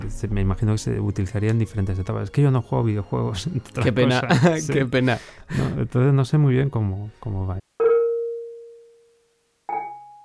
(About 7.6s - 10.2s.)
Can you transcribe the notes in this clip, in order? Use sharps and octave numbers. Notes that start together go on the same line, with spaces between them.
A#4
G#5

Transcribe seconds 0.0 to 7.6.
me imagino que se utilizaría en diferentes etapas. Es que yo no juego videojuegos. qué pena, cosas. Sí. qué pena. No, entonces no sé muy bien cómo, cómo va.